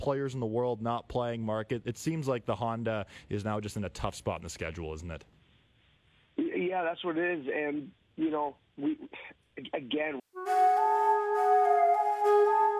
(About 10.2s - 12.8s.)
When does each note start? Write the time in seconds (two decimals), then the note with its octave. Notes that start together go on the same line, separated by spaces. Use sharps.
10.36 F#4
10.47 G#4 F#5
10.77 A5
11.36 F#5
11.65 F5
11.95 G#5
12.24 G#4 G#5
12.46 G#4 A5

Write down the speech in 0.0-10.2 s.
players in the world not playing market. It seems like the Honda is now just in a tough spot in the schedule, isn't it? Yeah, that's what it is. And, you know, we again,